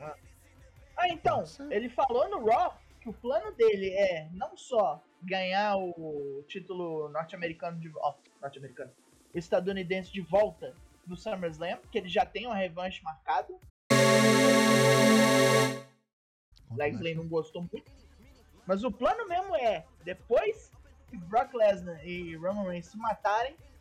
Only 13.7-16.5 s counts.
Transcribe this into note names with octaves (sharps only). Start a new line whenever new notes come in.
C3 A3 C#5 A#6 C7